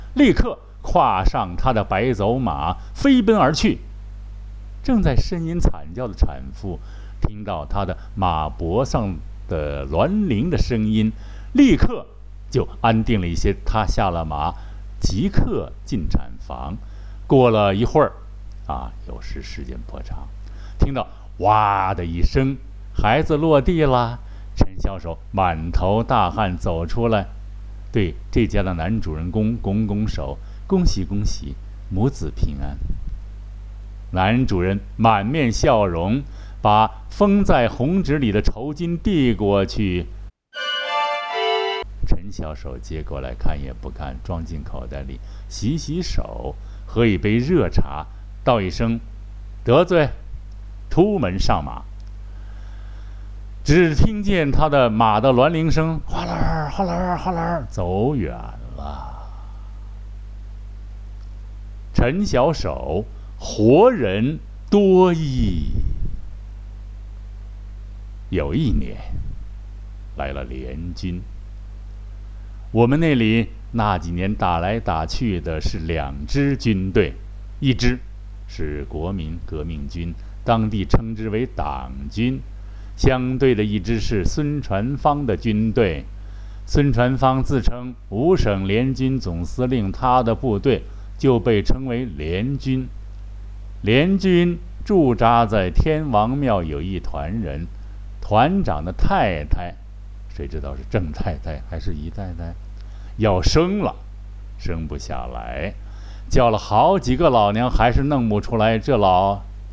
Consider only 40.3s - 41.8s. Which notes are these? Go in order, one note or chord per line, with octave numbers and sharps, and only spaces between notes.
C5 D5 F#6 G6
D5 F5 A5
G4 A4 F5 B5 E6